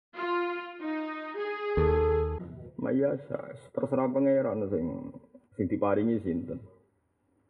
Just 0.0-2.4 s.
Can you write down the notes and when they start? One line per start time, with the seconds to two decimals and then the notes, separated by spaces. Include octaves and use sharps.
0.16 F4
0.81 D#4
1.37 G#4
1.77 D#2 A4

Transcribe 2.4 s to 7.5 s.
mayasa. Terserah pangeran sing sing diparingi sinten.